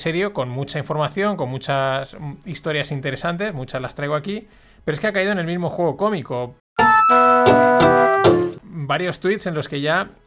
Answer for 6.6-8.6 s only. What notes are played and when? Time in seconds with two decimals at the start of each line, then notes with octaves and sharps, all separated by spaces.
6.79 A#3 A5 E6
7.10 B3 E5
7.46 B2 G#3 D4
7.80 E3 E4 G4
8.24 F2 G#2 C#3 F4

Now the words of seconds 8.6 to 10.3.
Varios tweets en los que ya